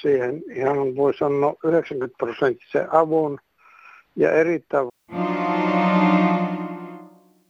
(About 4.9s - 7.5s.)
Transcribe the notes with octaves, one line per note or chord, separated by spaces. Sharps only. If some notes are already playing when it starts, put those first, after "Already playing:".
F3 F#3 D4 D#4 F4 F#4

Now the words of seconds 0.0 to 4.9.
siihen ihan voi sanoa 90 prosenttisen avun ja erittäin